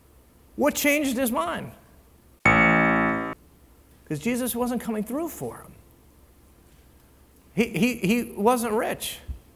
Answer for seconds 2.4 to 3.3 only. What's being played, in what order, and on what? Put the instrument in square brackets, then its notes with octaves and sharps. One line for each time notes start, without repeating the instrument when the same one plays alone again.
[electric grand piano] A1 C#7